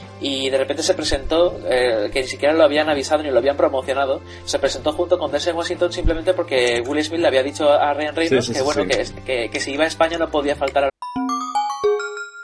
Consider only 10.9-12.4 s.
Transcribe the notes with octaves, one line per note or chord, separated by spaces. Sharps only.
B5
C4
D6
D#6
G#5
C#6
G#4
F6
F6